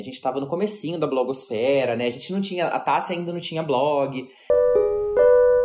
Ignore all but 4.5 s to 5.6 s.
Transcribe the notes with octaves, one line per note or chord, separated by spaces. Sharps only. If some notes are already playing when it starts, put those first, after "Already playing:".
Already playing: B4 D5
G#4
B4 D5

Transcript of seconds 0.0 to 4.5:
A gente estava no comecinho da blogosfera, né? A gente não tinha... A Tássia ainda não tinha blog.